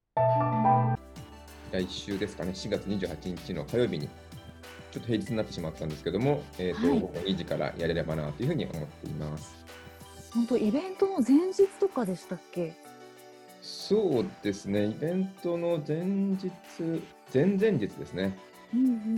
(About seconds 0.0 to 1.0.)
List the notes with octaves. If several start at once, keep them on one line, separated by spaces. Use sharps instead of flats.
B2 E5 A5
D4
A5 D6
A3
G5 B5
B2